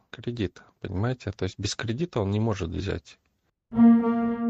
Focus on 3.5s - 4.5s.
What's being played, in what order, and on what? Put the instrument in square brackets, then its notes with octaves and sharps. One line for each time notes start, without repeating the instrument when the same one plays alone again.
[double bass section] A#3
A#3